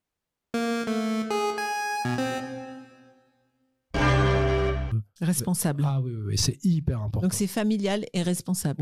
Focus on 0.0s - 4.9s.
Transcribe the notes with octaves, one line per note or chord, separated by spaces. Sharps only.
A#3
A3
G#4
G#5
B2
C4
C2 F#2 G3 D4 D#4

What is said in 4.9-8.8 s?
Responsable. ah oui, oui, oui, c'est hyper important. Donc c'est familial et responsable.